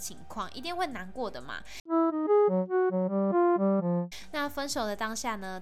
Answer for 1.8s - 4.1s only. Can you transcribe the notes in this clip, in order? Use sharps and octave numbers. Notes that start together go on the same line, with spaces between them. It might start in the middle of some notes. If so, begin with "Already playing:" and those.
E4
D#4
G#4
F#3
F#4
F#3
G3
F4
G3
F3